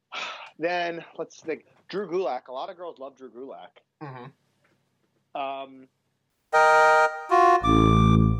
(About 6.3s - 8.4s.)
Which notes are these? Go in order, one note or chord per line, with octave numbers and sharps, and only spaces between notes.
A#4 D#5 G5
F4 F#4
A1 D6